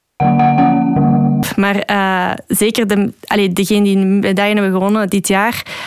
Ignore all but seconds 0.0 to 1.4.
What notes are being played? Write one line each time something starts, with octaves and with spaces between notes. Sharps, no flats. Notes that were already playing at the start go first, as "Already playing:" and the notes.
D3 F#3 A#3 F#5
F#5
F3 A#3 C#4 F#5
D3 G3 A#3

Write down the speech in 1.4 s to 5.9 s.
Ja. Maar uh, zeker de, allee, degene die een medaille hebben gewonnen dit jaar,